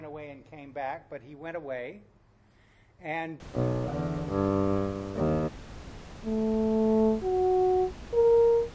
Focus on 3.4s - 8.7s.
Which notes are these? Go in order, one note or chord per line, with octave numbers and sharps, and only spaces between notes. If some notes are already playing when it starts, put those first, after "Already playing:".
B1
E2 D3
G2
D#2
A3
F#4
A#4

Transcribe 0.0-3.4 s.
away and came back, but he went away. And